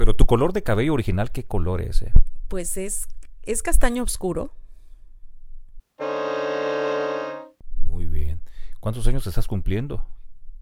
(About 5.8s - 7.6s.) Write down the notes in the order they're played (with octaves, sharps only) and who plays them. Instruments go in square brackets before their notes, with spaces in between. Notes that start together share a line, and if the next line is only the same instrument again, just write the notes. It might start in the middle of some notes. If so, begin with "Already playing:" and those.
[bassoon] D3 [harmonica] C#4 D#4 C5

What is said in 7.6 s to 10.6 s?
¿Cuántos años estás cumpliendo?